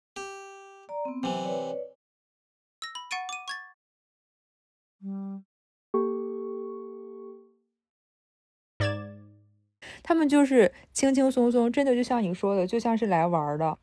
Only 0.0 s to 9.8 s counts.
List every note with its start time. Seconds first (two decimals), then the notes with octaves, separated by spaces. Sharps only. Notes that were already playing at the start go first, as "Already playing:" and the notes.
0.16 G4
0.89 D5 A#5
1.05 B3 C4
1.23 C3 E3 F#3
1.44 B4 C#5 D5
2.82 E6 A#6
2.95 B5
3.11 F#5 C#6 A6 D7 D#7
3.29 D6 D#7
3.48 C#6 G#6 A6
5.01 G3
5.94 A#3 G4 A4 C#6
8.80 G#2 D5 G#6 A6 E7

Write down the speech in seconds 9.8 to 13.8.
他们就是轻轻松松，真的就像你说的，就像是来玩的。